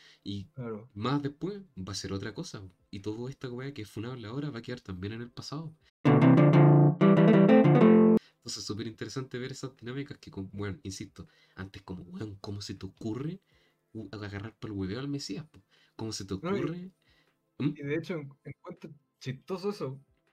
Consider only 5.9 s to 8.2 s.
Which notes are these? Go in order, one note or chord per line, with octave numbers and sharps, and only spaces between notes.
B2 D3
C3 E3
D3 F3
D3 F3
E3 G3
E3 G3
A3
E3 G3
A3 C4
D3 F3
B3
F3 A3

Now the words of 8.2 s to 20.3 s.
Entonces es súper interesante ver esas dinámicas que, con- bueno, insisto, antes como, weón, ¿cómo se te ocurre agarrar para el hueveo al Mesías? po? ¿Cómo se te No, y- ocurre? ¿Mm? Y de hecho, en- encuentro chistoso eso.